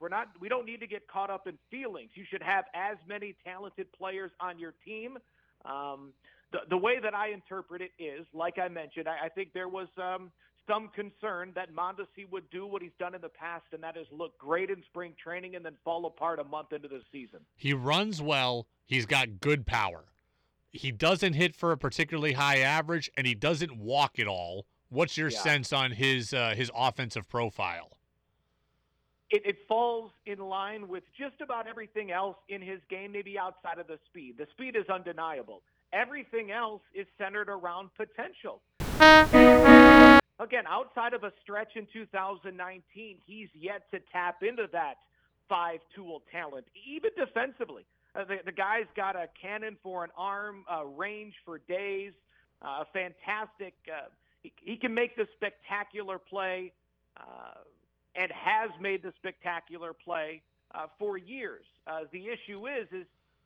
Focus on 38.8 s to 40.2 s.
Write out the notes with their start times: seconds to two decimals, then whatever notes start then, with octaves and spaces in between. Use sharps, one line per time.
39.01 D#4
39.33 B3 D#4
39.65 B3 C#4 D#4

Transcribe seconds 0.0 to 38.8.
We're not. We don't need to get caught up in feelings. You should have as many talented players on your team. Um, the, the way that I interpret it is, like I mentioned, I, I think there was um, some concern that Mondesi would do what he's done in the past, and that is look great in spring training and then fall apart a month into the season. He runs well. He's got good power. He doesn't hit for a particularly high average, and he doesn't walk at all. What's your yeah. sense on his uh, his offensive profile? It, it falls in line with just about everything else in his game, maybe outside of the speed. The speed is undeniable. Everything else is centered around potential.